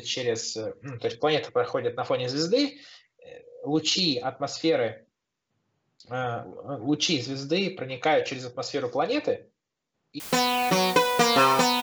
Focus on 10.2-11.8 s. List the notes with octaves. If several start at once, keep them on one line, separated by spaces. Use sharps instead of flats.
B3
F#3
B4
A#3
C3
B3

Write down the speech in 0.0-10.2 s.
через, э, ну, то есть планета проходит на фоне звезды, лучи атмосферы, лучи звезды проникают через атмосферу планеты, и